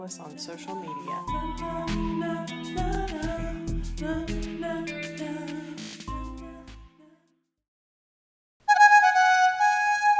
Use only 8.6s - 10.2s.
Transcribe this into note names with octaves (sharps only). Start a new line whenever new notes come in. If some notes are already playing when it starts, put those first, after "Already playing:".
G#5
F#5
G#5
G#5
F#5
F#5
G#5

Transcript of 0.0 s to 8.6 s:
us on social media.